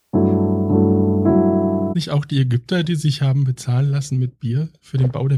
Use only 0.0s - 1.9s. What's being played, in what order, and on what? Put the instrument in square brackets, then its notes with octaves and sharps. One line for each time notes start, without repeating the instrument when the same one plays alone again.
[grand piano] G2 F#3 A3 E4
G2 F#3 A3 E4
G2 F#3 A3 E4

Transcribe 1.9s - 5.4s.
nicht auch die Ägypter, die sich haben bezahlen lassen mit Bier für den Bau der